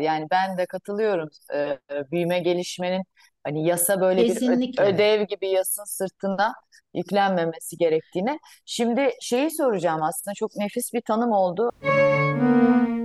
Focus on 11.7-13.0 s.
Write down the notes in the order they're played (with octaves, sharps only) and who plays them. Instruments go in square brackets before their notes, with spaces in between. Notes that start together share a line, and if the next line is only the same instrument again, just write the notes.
[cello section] D3 C#5
[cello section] A#3 [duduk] B3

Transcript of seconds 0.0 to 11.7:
Yani ben de katılıyorum. Ee, büyüme gelişmenin hani yasa böyle bir Kesinlikle. ödev gibi yasın sırtına yüklenmemesi gerektiğine. Şimdi şeyi soracağım aslında çok nefis bir tanım oldu.